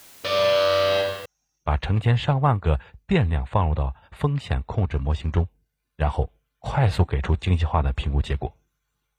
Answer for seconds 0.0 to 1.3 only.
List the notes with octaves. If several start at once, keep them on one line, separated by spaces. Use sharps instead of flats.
B4 D5